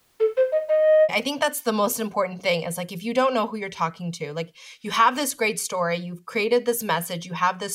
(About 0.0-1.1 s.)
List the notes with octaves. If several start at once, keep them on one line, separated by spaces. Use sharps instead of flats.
A4
C5
D#5
D#5